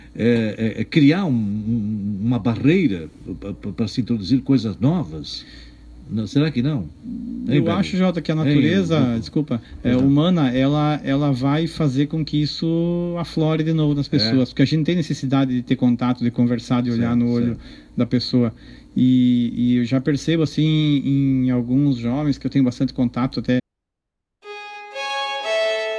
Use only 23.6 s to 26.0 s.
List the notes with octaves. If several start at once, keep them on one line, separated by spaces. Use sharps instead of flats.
G#4
C#5 G#5
A4 E5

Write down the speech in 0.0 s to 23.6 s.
é, é, é criar um, um, uma barreira para se introduzir coisas novas? Não, será que não? eu acho, Jota, que a natureza, desculpa, é, humana, ela, ela vai fazer com que isso aflore de novo nas é. pessoas. Porque a gente tem necessidade de ter contato, de conversar, de olhar certo, no olho certo. da pessoa. E, e, eu já percebo assim em alguns jovens que eu tenho bastante contato até